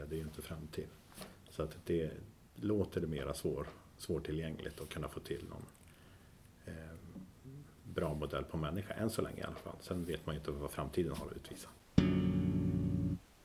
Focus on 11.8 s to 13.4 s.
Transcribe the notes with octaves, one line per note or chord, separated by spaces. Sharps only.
A#1 F#2 D3 F#3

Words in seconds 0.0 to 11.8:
Det är ju inte fram till. Så att det låter det mera svår, svårtillgängligt att kunna få till någon eh, bra modell på människa än så länge i alla fall. Sen vet man ju inte vad framtiden har att utvisa.